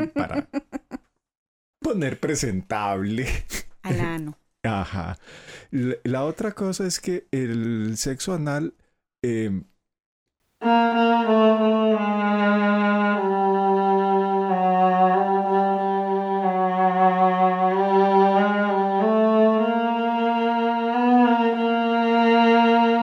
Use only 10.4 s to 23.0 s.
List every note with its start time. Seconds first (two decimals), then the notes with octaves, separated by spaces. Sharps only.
10.63 A#3
10.95 A#3
11.27 A3
11.59 A3
11.91 G#3
13.20 G3
14.49 F#3
15.13 G3
15.45 G3
15.78 G3
16.43 F#3
17.71 G3
18.36 G#3
18.68 G3
19.00 A3
19.64 A#3
20.93 B3
21.25 A#3
21.58 A#3